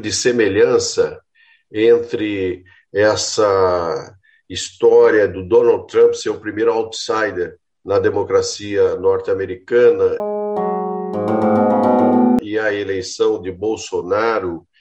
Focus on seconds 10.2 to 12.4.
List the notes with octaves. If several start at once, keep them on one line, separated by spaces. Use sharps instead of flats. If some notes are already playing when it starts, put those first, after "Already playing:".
Already playing: G#3
F#3
G#2
A2
G#2
B2
C#3
B2
A2
B2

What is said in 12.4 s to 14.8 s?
e a eleição de Bolsonaro